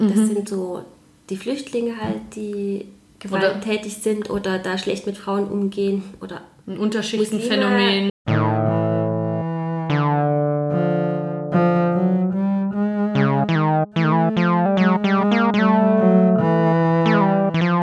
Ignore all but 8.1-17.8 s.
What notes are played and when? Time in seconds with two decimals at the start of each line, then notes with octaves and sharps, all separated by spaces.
8.28 A2 D#3
8.68 E3
9.09 E3
9.90 D3
10.72 F3
11.52 F3
11.93 F#3
12.33 G3
12.74 G#3
13.15 C#3
13.49 E3
13.55 D#3
13.96 E3 A3
14.04 D#3
14.12 E3
14.37 F3
14.65 G3
14.77 F#3 G#3
15.04 G3
15.18 G#3
15.31 A#3
15.54 G#3
15.58 G3 A3
15.99 F#3
16.39 E3
17.06 A3
17.14 G#3
17.21 G3
17.54 E3
17.61 F3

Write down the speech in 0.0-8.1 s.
Mhm. Das sind so die Flüchtlinge halt, die gewalttätig oder, sind oder da schlecht mit Frauen umgehen oder ein Unterschichtenphänomen.